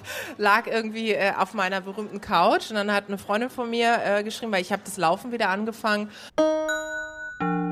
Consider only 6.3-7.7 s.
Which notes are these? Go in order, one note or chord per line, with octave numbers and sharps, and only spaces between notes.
D#4 D#6
F#6
F3 D4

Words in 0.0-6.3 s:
lag irgendwie äh, auf meiner berühmten Couch und dann hat eine Freundin von mir äh, geschrieben, weil ich habe das Laufen wieder angefangen